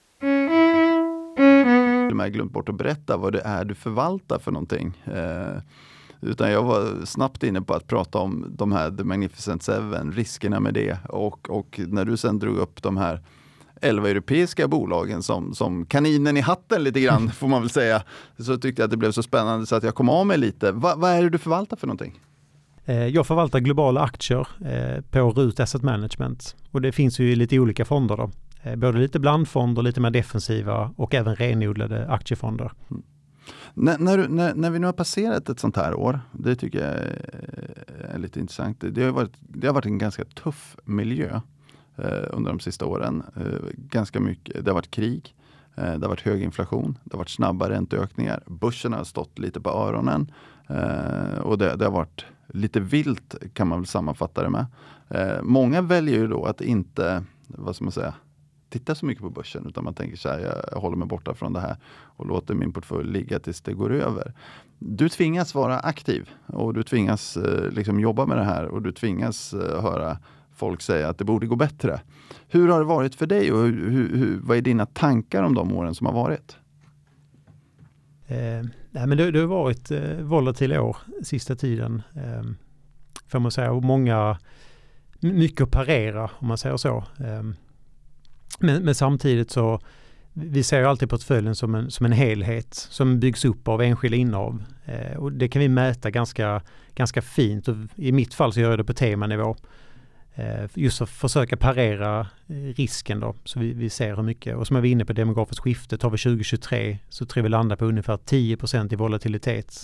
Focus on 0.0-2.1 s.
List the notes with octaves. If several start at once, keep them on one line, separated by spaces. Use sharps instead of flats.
C#4
E4
C#4
B3